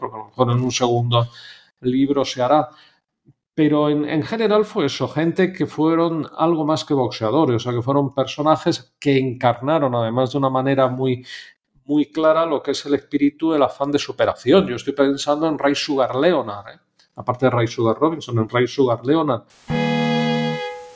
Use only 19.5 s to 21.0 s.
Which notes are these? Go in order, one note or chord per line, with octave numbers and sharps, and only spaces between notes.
D#3 G3 A#3 G#4 B4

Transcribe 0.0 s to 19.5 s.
Porque a lo mejor en un segundo libro se hará. Pero en, general fue eso, gente que fueron algo más que boxeadores, o sea, que fueron personajes que encarnaron además de una manera muy, muy clara lo que es el espíritu del afán de superación. Yo estoy pensando en Ray Sugar Leonard, ¿eh? aparte de Ray Sugar Robinson, en Ray Sugar Leonard,